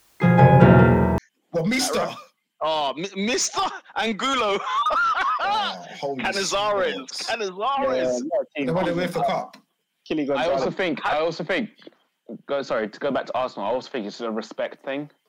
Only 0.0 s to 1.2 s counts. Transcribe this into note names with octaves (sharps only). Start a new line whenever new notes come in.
B2 F3 G#4 C7
F#1 C3 G#5
B1 E2 B2 A#3 F6
A#3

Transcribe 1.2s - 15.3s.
Well, Mister. Oh, M- Mister Angulo. Oh, holy Canizares. smokes. Canizares. They won the UEFA Cup. Kily I also think. I also think. Go sorry to go back to Arsenal. I also think it's a respect thing